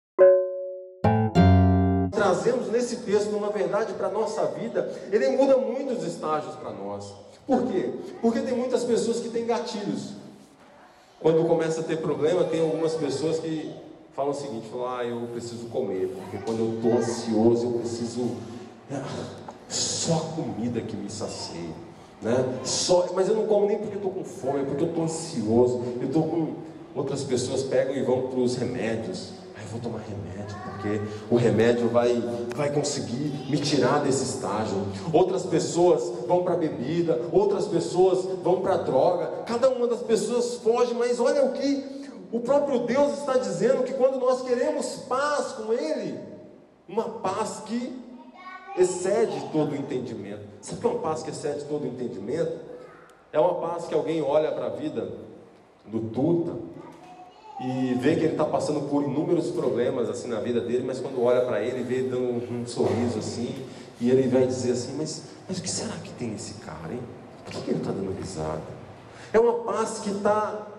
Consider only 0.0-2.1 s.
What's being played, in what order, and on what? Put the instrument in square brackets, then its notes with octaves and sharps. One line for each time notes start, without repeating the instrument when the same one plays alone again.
[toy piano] F#4 C#5
[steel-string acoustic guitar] A2 [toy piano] C5 E5 G#5
[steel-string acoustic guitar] F#2 G4 F5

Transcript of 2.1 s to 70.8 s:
trazemos nesse texto uma verdade para a nossa vida, ele muda muitos estágios para nós. Por quê? Porque tem muitas pessoas que têm gatilhos. Quando começa a ter problema, tem algumas pessoas que falam o seguinte: falam, ah, eu preciso comer, porque quando eu estou ansioso, eu preciso só a comida que me sacia. Né? Só, mas eu não como nem porque estou com fome, é porque eu estou ansioso. Eu estou com. Outras pessoas pegam e vão para os remédios. Aí eu vou tomar remédio, porque o remédio vai, vai conseguir me tirar desse estágio. Outras pessoas vão para a bebida, outras pessoas vão para a droga. Cada uma das pessoas foge, mas olha o que o próprio Deus está dizendo: que quando nós queremos paz com Ele, uma paz que excede todo o entendimento. Sabe que é uma paz que excede todo o entendimento? É uma paz que alguém olha para a vida do Tuta e vê que ele está passando por inúmeros problemas assim na vida dele, mas quando olha para ele, vê dando um, um, sorriso assim, e ele vai dizer assim: Mas, mas o que será que tem esse cara, hein? Por que, que ele está dando risada? É uma paz que está